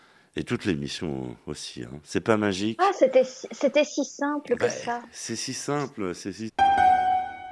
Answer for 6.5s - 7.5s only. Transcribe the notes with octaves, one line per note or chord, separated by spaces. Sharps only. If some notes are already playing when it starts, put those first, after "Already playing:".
G5
F#5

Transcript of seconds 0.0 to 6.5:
Et toute l'émission aussi. Hein. C'est pas magique. Ah, c'était si- simple que ça. C'est si simple, c'est si